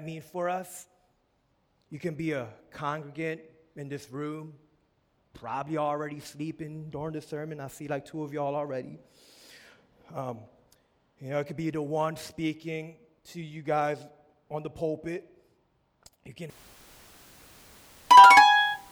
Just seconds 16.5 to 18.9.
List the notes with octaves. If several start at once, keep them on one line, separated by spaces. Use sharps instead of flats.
B5
G5
F6
C#6
G#5